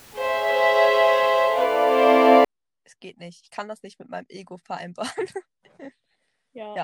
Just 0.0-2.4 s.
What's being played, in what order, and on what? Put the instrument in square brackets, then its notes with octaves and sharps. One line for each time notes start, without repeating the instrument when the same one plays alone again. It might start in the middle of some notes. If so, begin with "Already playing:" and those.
[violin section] G#4 C#5 E5 [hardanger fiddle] C5
[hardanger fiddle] C5
[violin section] C4 E4 A4 D5 F5 [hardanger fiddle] B4
[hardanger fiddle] C5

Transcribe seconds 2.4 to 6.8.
es geht nicht. Ich kann das nicht mit meinem Ego vereinbaren. Ja, Ja.